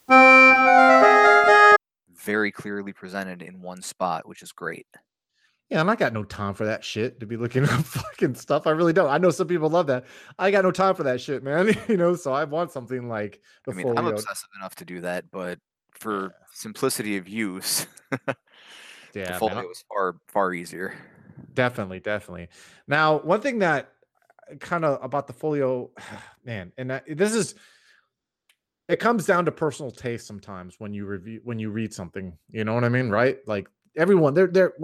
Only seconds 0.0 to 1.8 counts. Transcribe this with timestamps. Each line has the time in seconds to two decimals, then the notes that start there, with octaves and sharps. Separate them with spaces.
0.10 C4 G5
0.54 C4 G5
0.65 F#5
0.77 F5
0.89 E5
1.01 G#4 D#5
1.24 F5
1.47 G#4 D#5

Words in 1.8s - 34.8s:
very clearly presented in one spot, which is great. Yeah, and I got no time for that shit to be looking up fucking stuff. I really don't. I know some people love that. I got no time for that shit, man. you know, so I want something like the I mean, I'm obsessive enough to do that, but for Yeah. simplicity of use, the Yeah, man, folio is far far easier. definitely, definitely. Now, one thing that uh, kind of about the folio, man, and that, this is it comes down to personal taste sometimes when you review when you read something. You know what I mean, right? Like everyone, they're there.